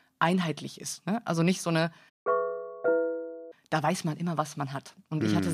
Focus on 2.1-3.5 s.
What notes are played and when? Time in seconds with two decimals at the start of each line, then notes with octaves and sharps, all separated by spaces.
2.26 G#4 B4 E5 C#6
2.84 E4 B4 E5